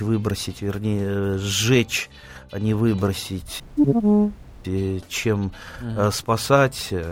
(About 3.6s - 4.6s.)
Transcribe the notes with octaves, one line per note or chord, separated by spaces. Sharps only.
D4
C#3
A#3
G#3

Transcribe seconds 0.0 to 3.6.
выбросить, вернее, сжечь, а не выбросить,